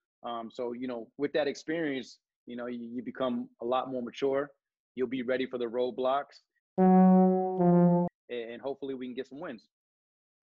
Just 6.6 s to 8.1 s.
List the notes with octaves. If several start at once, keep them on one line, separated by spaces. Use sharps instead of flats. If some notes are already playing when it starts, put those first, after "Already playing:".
F#3
F3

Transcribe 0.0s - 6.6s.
Um, so, you know, with that experience, you know, you, you become a lot more mature. You'll be ready for the roadblocks,